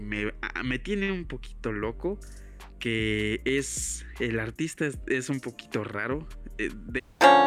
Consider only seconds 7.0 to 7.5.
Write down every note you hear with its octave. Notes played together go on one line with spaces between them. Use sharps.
D3 F3 A#3 C#4